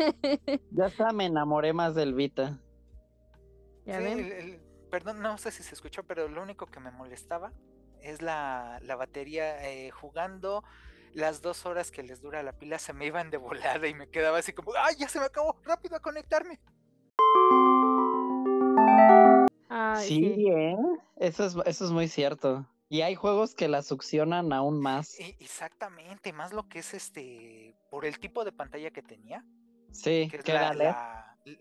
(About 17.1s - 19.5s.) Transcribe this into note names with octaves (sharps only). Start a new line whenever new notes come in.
A4 C6
F#4 D6
C4 C6
C4 D6
A4 C6
F#4 B5
C4
C4
G4
C4
A3 A5
G5
A3
E5
G4 F#5
C4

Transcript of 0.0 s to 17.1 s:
ya está, me enamoré más del Vita. ¿Ya ven? perdón, no sé si se escuchó, pero lo único que me molestaba es la, batería eh, jugando. Las dos horas que les dura la pila se me iban de volada y me quedaba así como, ¡ay, ya se me acabó! ¡Rápido a conectarme!